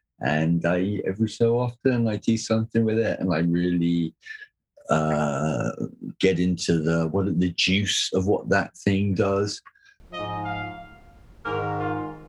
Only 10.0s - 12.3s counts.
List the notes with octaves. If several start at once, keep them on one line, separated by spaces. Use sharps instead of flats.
G#2 F3 D#5
F5
G#2 D#3 A#4
F4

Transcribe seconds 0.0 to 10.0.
and I every so often I do something with it, and I really uh, get into the what the juice of what that thing does.